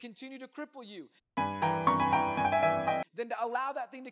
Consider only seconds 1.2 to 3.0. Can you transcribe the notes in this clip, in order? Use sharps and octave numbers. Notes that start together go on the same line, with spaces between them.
G2 G#5 B5
E3 G5 A#5
G2 A#5 C#6
G#5 B5
E3 G5 A#5
G2 G#5
G5
E5 G#5
E3 E5 G#5
D#5 G5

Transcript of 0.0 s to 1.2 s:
continue to cripple you,